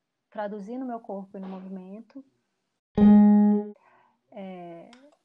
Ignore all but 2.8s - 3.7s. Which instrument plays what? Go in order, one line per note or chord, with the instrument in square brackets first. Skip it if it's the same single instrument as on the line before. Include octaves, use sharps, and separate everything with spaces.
[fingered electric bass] G#3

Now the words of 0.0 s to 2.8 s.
traduzir no meu corpo e no movimento